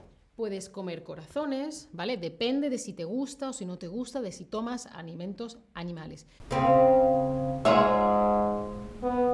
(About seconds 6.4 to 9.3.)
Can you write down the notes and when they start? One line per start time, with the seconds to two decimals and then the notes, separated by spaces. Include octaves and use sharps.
6.51 C#3 C4
7.65 G#2 G#3 F4 G#4 C#5 E5
9.03 B3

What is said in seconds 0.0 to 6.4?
puedes comer corazones, ¿vale? Depende de si te gusta o si no te gusta, de si tomas alimentos animales.